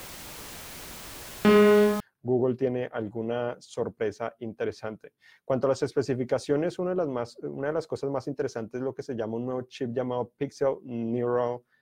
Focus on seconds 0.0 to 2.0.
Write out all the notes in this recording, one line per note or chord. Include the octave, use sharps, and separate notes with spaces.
G#3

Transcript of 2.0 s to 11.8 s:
Google tiene alguna sorpresa interesante. Cuanto a las especificaciones, una de las, más, una de las cosas más interesantes es lo que se llama un nuevo chip llamado Pixel Neural